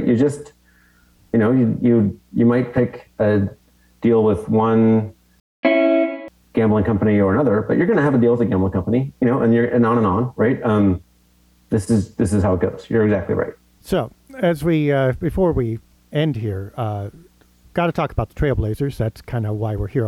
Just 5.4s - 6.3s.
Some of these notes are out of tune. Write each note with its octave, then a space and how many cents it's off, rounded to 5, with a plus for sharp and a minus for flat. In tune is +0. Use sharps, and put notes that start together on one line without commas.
C#4 -15 E4 +0